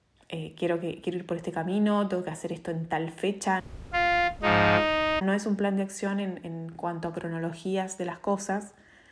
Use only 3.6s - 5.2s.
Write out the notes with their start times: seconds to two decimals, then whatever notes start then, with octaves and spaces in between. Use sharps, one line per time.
3.93 F4
4.42 G#2 F3 D#4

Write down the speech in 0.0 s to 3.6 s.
eh, quiero, que, quiero ir por este camino, tengo que hacer esto en tal fecha.